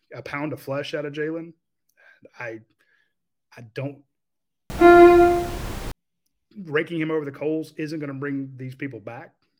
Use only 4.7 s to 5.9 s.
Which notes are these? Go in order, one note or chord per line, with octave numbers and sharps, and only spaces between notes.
F4